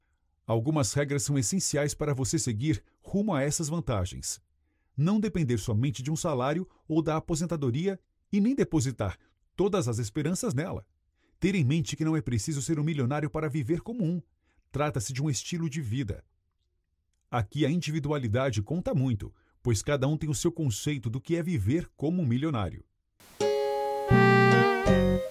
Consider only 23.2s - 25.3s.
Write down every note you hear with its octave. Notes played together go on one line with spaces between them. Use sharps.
C#4 G#4
B2 F#3 A3 G4
A#3
F#1 A2 F#3 C5 D#5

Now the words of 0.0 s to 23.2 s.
Algumas regras são essenciais para você seguir rumo a essas vantagens. Não depender somente de um salário ou da aposentadoria e nem depositar todas as esperanças nela. Ter em mente que não é preciso ser um milionário para viver como um. Trata-se de um estilo de vida. Aqui a individualidade conta muito, pois cada um tem o seu conceito do que é viver como um milionário.